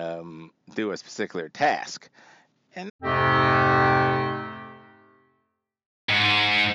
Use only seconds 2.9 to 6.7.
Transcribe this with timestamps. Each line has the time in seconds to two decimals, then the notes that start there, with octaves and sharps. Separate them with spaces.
3.02 F2 G#2 C3 A3 C4 G4
6.10 G#2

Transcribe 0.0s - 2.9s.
um, do a particular task. And